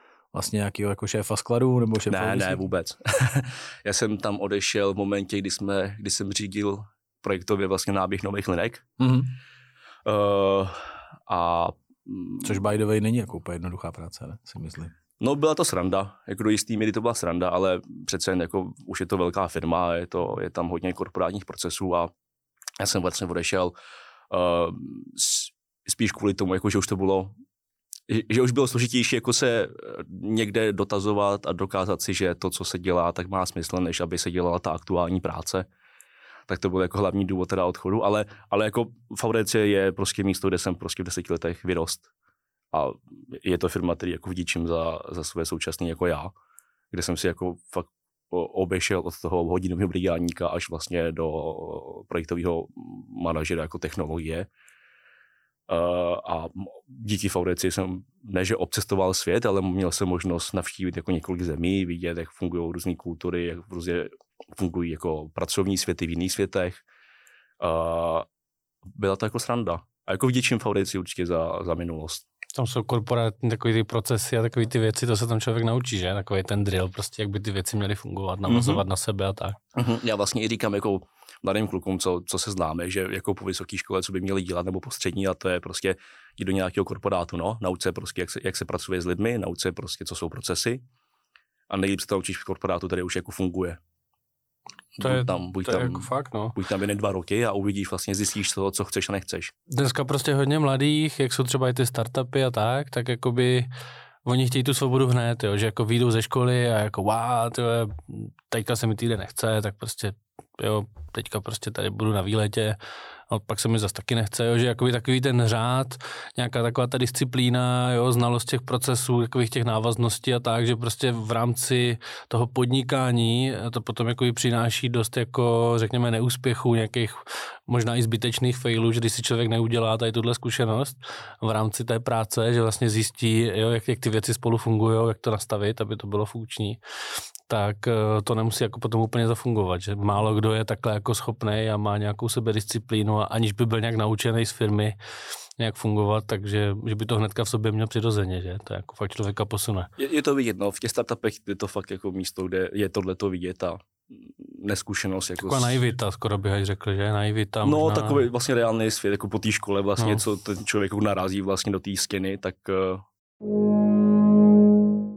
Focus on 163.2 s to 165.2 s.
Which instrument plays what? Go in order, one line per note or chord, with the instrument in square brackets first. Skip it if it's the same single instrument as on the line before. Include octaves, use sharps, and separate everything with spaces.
[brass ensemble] G#1 G#3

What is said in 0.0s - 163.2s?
vlastně nějakého jako šéfa skladu nebo šéfa Ne, ne, vůbec. Já jsem tam odešel v momentě, kdy, jsme, kdy jsem řídil projektově vlastně náběh nových linek. Mm-hmm. Uh, a Což by the way není jako úplně jednoduchá práce, ne? si myslím. No byla to sranda, jako do jistý míry to byla sranda, ale přece jen jako už je to velká firma, je, to, je tam hodně korporátních procesů a já jsem vlastně odešel uh, spíš kvůli tomu, jako že už to bylo že už bylo složitější jako se eh, někde dotazovat a dokázat si, že to, co se dělá, tak má smysl, než aby se dělala ta aktuální práce. Tak to byl jako hlavní důvod teda odchodu, ale, ale jako Faurece je prostě místo, kde jsem prostě v deseti letech vyrost. A je to firma, který jako vděčím za, za své současné jako já, kde jsem si jako fakt obešel od toho hodinového brigádníka až vlastně do projektového manažera jako technologie a díky Faudeci jsem ne, že obcestoval svět, ale měl jsem možnost navštívit jako několik zemí, vidět, jak fungují různé kultury, jak různě fungují jako pracovní světy v jiných světech. Uh, byla to jako sranda. A jako vděčím Faudeci určitě za, za minulost. Tam jsou korporátní takový ty procesy a takové ty věci, to se tam člověk naučí, že? Takový ten drill, prostě jak by ty věci měly fungovat, navazovat mm-hmm. na sebe a tak. Mm-hmm. Já vlastně i říkám jako mladým klukům, co, co se známe, že jako po vysoké škole, co by měli dělat, nebo po střední, a to je prostě jít do nějakého korporátu, no, nauč se prostě, jak se, jak se pracuje s lidmi, nauč se prostě, co jsou procesy a nejlíp se to naučíš v korporátu, tady už jako funguje. To je, tam, buď to tam, je jako fakt, no. Buď tam jen dva roky a uvidíš, vlastně zjistíš to, co chceš a nechceš. Dneska prostě hodně mladých, jak jsou třeba i ty startupy a tak, tak jakoby oni chtějí tu svobodu hned, jo, že jako výjdou ze školy a jako wow, tyhle, teďka se mi týden nechce, tak prostě jo, teďka prostě tady budu na výletě, a pak se mi zase taky nechce, jo, že jakoby takový ten řád, nějaká taková ta disciplína, jo, znalost těch procesů, takových těch návazností a tak, že prostě v rámci toho podnikání to potom jakoby přináší dost jako, řekněme, neúspěchů, nějakých možná i zbytečných failů, že když si člověk neudělá tady tuhle zkušenost v rámci té práce, že vlastně zjistí, jo, jak, jak ty věci spolu fungují, jak to nastavit, aby to bylo funkční, tak eh, to nemusí jako potom úplně zafungovat, že málo kdo je takhle jako schopný a má nějakou sebedisciplínu a aniž by byl nějak naučený z firmy nějak fungovat, takže že by to hnedka v sobě měl přirozeně, že to jako fakt člověka posune. Je, je to vidět, no, v těch startupech je to fakt jako místo, kde je tohle to vidět a neskušenost. Jako Taková s... naivita, skoro bych řekl, že naivita. No, možná... takový vlastně reálný svět, jako po té škole vlastně, no. co ten člověk narazí vlastně do té stěny, tak, eh,